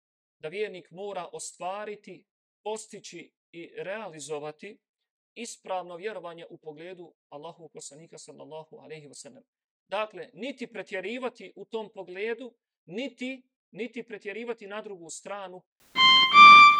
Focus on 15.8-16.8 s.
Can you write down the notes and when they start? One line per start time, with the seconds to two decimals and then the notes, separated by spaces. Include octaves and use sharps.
15.97 C6
16.34 D6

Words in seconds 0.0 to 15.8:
da vjernik mora ostvariti, postići i realizovati ispravno vjerovanje u pogledu Allahu poslanika sallallahu alaihi wasallam. Dakle, niti pretjerivati u tom pogledu, niti, niti pretjerivati na drugu stranu,